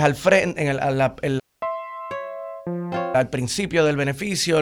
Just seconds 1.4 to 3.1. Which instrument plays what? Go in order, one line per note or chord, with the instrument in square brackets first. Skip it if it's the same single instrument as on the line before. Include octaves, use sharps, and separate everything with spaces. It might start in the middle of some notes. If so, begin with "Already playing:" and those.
[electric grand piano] E5 C6
[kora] C#5
[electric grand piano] F3
[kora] C4 F4 C#5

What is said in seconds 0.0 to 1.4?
al, frente, en el,